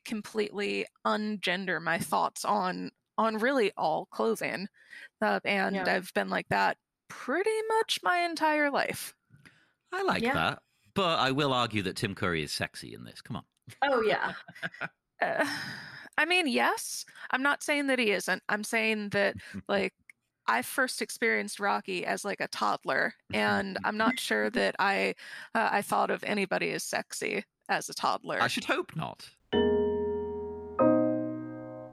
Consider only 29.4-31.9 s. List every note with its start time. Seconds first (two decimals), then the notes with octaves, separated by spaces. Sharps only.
29.53 E2 G#3 A#3 G#4 A6 F#7
30.79 B2 D#4 C5 D#6